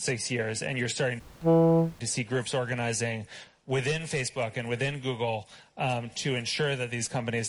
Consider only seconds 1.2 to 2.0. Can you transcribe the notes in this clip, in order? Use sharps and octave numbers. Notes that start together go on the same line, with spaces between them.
E3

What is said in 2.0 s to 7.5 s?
to see groups organizing within facebook and within google um, to ensure that these companies